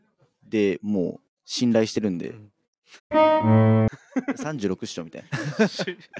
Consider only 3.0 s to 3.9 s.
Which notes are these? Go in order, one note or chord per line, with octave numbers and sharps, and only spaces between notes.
D#4
A2